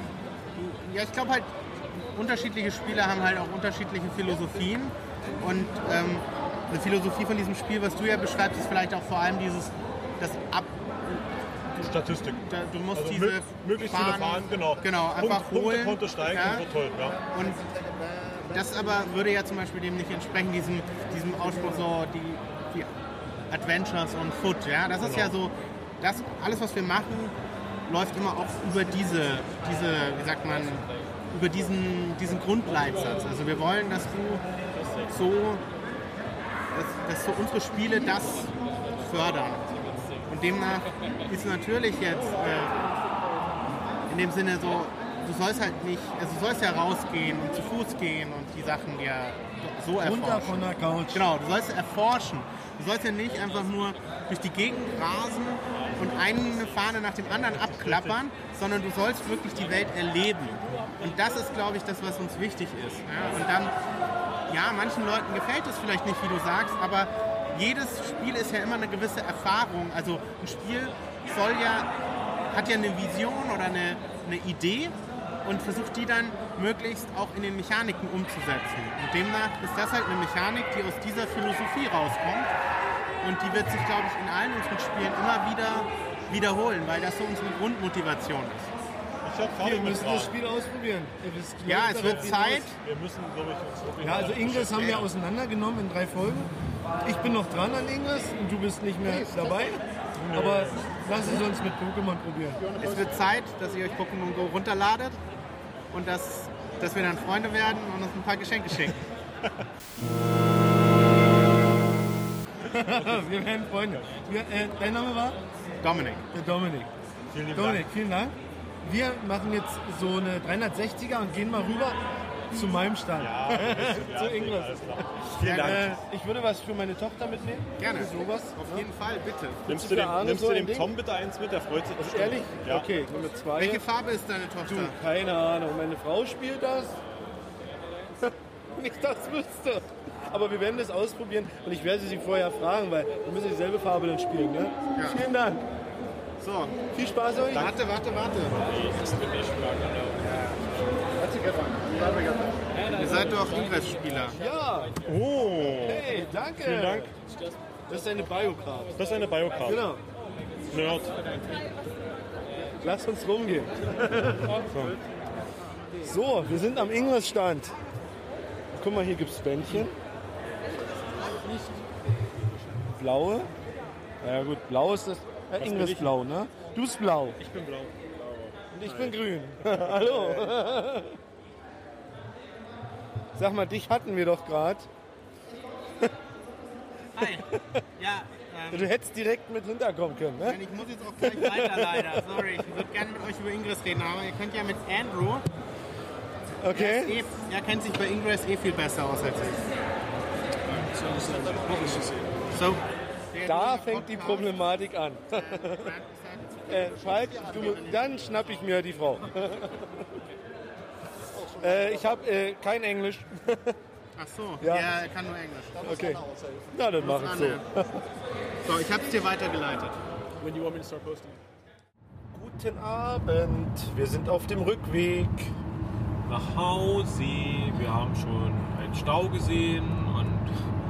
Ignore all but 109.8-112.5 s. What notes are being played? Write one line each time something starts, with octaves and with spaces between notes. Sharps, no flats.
A#2 E3 G#3